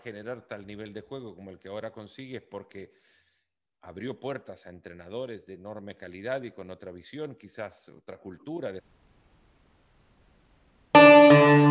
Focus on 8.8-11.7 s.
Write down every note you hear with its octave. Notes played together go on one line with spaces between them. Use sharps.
D4
D3